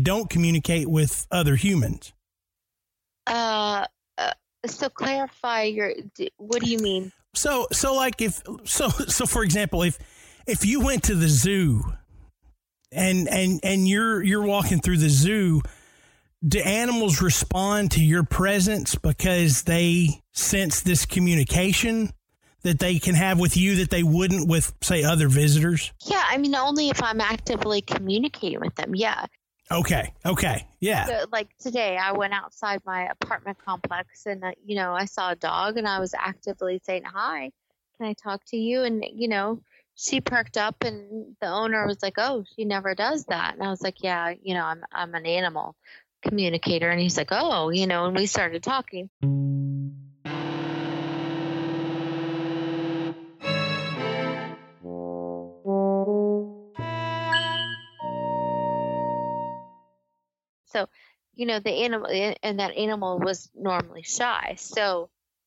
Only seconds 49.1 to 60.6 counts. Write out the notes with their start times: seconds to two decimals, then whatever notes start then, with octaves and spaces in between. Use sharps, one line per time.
49.23 C#3
50.26 D3 E3
53.40 G#2 D3 D#3 C#5 E6
53.96 C3 E3 A#3 C4 E4 A4
54.83 F2
55.67 G3
56.06 G#3
56.79 A#2 E4
57.32 G#6 F#7 G7
58.02 B1 D5 A#5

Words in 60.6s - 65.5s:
So, you know, the animal and that animal was normally shy. So,